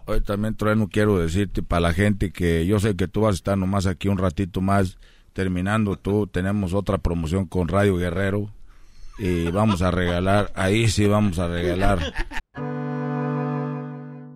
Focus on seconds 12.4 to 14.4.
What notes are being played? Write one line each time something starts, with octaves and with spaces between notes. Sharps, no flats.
D3 B3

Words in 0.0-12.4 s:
Hoy también, Trueno, quiero decirte para la gente que yo sé que tú vas a estar nomás aquí un ratito más. Terminando tú, tenemos otra promoción con Radio Guerrero. Y vamos a regalar, ahí sí vamos a regalar